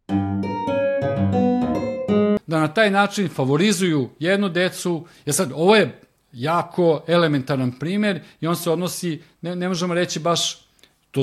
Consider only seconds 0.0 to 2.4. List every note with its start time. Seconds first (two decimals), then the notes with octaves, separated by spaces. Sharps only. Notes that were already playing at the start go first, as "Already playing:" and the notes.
0.09 G2
0.43 A#4
0.67 C#4
1.02 C#3
1.16 G2
1.32 B3
1.61 D#2
1.75 C5
2.08 G#3